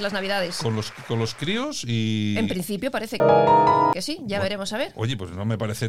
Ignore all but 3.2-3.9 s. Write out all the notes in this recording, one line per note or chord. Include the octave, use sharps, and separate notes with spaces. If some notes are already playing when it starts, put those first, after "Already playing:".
Already playing: C#3 E3 G#3 A#4 D5 D#5
G#5
A#5
B5